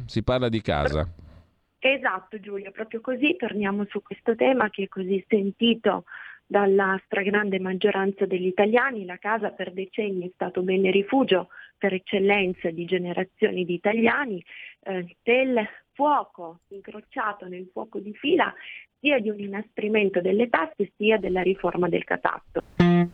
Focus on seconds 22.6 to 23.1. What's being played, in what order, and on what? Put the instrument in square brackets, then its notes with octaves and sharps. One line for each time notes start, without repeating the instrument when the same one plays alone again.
[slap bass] F3